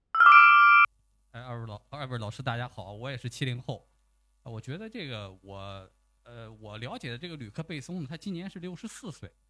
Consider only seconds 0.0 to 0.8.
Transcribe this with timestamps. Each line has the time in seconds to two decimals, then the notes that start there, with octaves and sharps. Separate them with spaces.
0.15 E6
0.20 F6
0.26 D6
0.32 D7